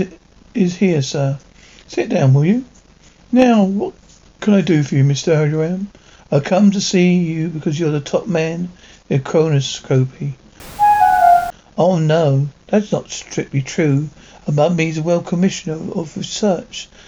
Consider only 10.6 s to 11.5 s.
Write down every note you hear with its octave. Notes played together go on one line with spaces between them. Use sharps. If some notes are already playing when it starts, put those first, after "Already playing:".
G#5
F#5
F#5
F5